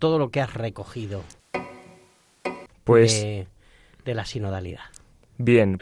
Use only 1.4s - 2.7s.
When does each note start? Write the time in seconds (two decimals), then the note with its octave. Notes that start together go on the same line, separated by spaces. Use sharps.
1.55 F#3 B3
2.45 F#3 B3